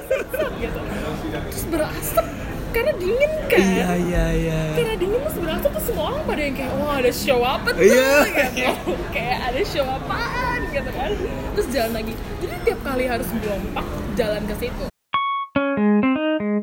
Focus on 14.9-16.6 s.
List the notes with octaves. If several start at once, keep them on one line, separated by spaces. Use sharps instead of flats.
C#6
C#4
G#3
C4
D#4
G#3